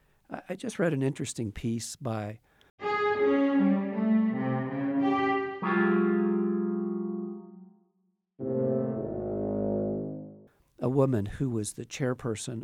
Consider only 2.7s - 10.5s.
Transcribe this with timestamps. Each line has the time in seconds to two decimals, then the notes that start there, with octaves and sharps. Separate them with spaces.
2.83 G#4
3.23 C#4
3.61 G3
3.93 A3
4.37 C3
4.68 C#3
5.01 G4
5.62 F#3 G#3 F4 G4
8.40 D#2 A2 C3
8.96 G#1